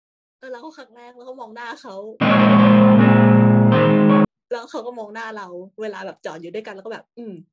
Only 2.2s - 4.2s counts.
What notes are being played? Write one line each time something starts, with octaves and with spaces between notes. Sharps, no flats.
A#2 G#3 C4 D#5
C#5
C5
C#5
C5
A#2 G#3 C4
D#3 G#3 C4 C5
C#5